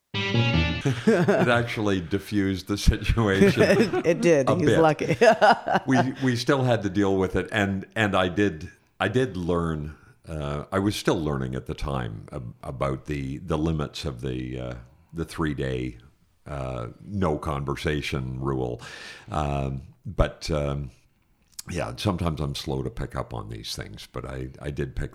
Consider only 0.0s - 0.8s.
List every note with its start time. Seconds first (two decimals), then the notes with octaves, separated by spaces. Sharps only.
0.14 G#2 G3
0.34 A#2 C#4
0.53 E2 D4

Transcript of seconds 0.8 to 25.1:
it actually diffused the situation. It did. a He's bit. lucky. we we still had to deal with it, and and I did I did learn. Uh, I was still learning at the time ab- about the the limits of the uh, the three day uh, no conversation rule, um, but. Um, yeah, sometimes I'm slow to pick up on these things, but I, I did pick